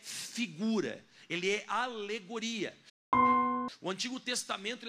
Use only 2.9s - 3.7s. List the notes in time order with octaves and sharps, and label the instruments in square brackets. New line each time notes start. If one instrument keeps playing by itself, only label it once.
[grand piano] B3 C6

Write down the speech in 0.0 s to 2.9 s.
figura, ele é alegoria.